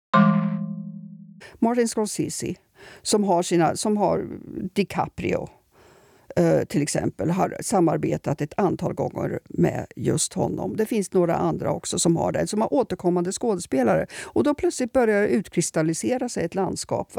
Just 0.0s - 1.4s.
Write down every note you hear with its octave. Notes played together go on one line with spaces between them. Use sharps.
E3 G3 G#3 C6 D6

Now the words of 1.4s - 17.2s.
Martin Scorsese, som har, sina, som har DiCaprio eh, till exempel, har samarbetat ett antal gånger med just honom. Det finns några andra också som har det, som har återkommande skådespelare. Och då plötsligt börjar det utkristallisera sig ett landskap.